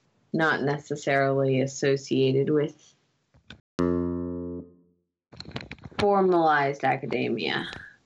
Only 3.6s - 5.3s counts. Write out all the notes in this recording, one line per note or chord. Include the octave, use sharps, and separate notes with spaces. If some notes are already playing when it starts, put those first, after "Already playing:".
F2